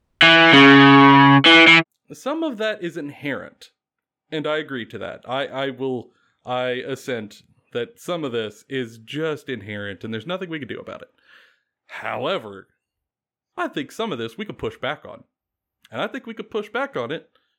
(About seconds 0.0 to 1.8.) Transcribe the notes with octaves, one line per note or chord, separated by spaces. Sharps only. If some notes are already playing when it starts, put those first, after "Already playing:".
E3
C#3
E3
E3